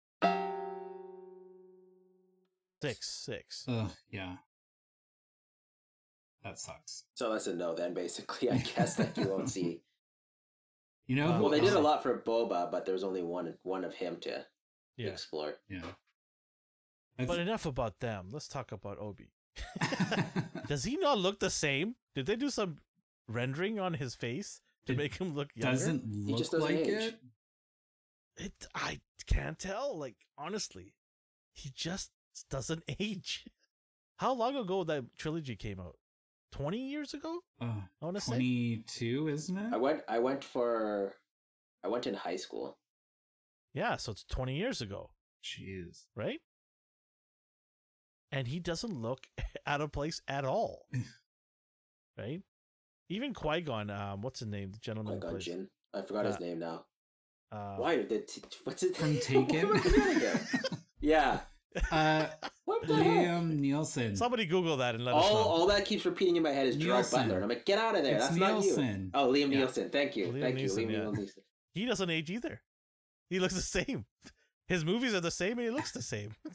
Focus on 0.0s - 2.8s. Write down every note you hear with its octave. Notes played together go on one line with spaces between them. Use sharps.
F#3 G4 F5